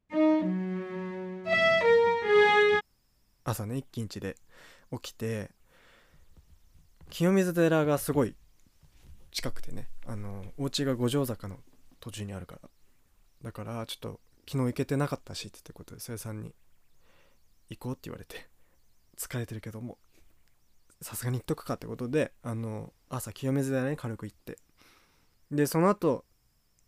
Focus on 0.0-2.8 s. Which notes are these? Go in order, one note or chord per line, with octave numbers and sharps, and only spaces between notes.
D#4
F#3
E5
A#4
G#4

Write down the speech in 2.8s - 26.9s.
朝ね一気日で起きて清水寺がすごい近くてねあのーお家が五条坂の途中にあるから。だからちょっと昨日行けてなかったしってことでそやさんに行こうって言われて疲れてるけどもさすがに行っとくかってことであの朝清水寺に軽く行って。でその後